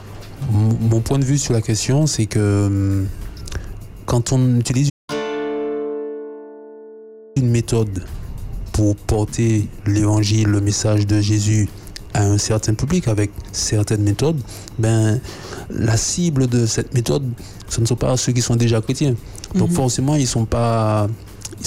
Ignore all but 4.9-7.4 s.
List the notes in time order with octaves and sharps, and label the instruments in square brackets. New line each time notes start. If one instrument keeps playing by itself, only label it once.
[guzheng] A3 D4 F4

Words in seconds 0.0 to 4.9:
Mon mon point de vue sur la question, c'est que hum, quand on utilise